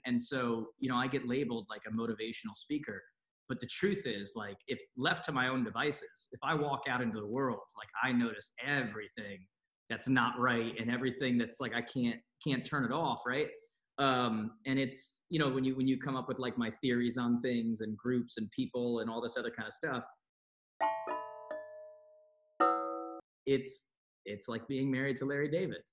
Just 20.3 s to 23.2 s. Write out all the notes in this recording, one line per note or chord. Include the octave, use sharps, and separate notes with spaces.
E5 G5 A5 C6 C#6
A4 D#5 B5
D#5
E4 B4 C#5 F#5 D#6 E6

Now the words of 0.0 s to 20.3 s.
And so, you know, I get labeled like a motivational speaker. But the truth is, like, if left to my own devices, if I walk out into the world, like, I notice everything that's not right and everything that's like I can't can't turn it off, right? Um, and it's you know when you when you come up with like my theories on things and groups and people and all this other kind of stuff,